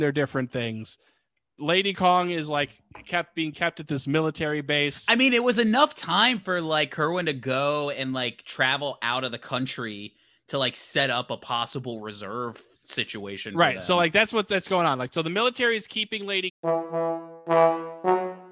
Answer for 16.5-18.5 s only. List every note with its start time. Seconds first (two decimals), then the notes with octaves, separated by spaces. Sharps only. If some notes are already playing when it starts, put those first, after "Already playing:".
16.64 E3
16.92 E3
17.48 E3
18.04 F#3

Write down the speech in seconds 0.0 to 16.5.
their different things. Lady Kong is like kept being kept at this military base. I mean, it was enough time for like Kerwin to go and like travel out of the country to like set up a possible reserve situation. right. So like that's what that's going on. Like so the military is keeping Lady